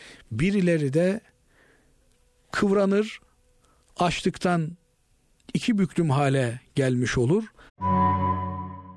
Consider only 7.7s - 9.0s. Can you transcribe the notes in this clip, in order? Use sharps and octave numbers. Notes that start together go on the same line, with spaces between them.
F#2 D3 F#3 B5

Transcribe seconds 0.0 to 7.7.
Birileri de kıvranır, açlıktan iki büklüm hale gelmiş olur